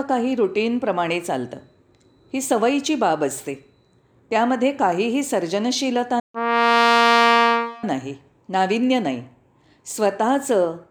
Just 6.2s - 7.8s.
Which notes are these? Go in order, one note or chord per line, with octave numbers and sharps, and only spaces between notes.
A#3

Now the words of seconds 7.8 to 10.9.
नाही नाविन्य नाही. स्वतःचं